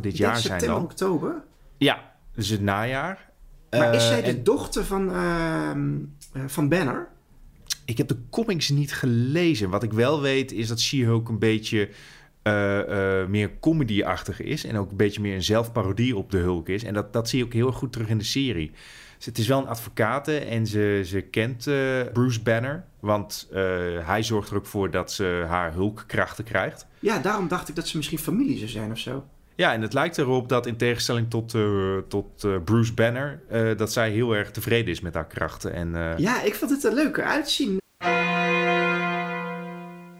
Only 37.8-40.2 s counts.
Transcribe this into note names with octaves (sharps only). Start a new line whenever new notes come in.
F3 F4 B4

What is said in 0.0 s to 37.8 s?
dit Ik jaar zijn september, dan. oktober. Ja, dus het najaar. Maar is Eh, zij de en dochter van, ehm, eh, van Banner? ik heb de comics niet gelezen. Wat ik wel weet is dat She-Hulk een beetje eh, meer comedy-achtig is. En ook een beetje meer een zelfparodie op de Hulk is. En dat, dat zie je ook heel goed terug in de serie. Dus het is wel een advocate en ze, ze kent Bruce Banner. Want hij zorgt er ook voor dat ze haar Hulkkrachten krijgt. Ja, daarom dacht ik dat ze misschien familie zou zijn of zo. Ja, en het lijkt erop dat in tegenstelling tot, eh, tot eh, Bruce Banner... eh, dat zij heel erg tevreden is met haar krachten. En, eh, Ja, ik vond het er leuker uitzien.